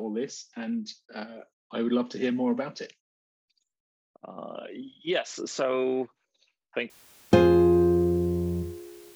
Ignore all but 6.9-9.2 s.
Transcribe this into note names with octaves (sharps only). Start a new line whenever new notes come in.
F2 F4 G#4 C5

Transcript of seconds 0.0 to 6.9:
all this, and I would love to hear more about it. Uh, yes, so thank